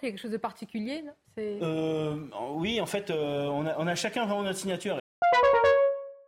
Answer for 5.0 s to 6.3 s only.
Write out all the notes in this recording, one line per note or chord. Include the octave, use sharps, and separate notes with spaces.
F5
B4
C#5
A#4
C#5